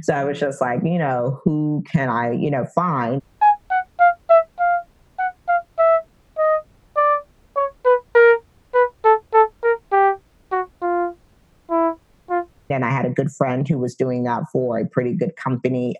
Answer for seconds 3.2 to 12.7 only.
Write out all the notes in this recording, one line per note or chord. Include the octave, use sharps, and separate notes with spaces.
G#5
F#5
F5
E5
F5
F#5
F5
E5
D#5
D5
C#5
B4
A#4
B4
A4
A4
A#4
G4
F#4
F4
E4
F4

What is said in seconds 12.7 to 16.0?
And I had a good friend who was doing that for a pretty good company,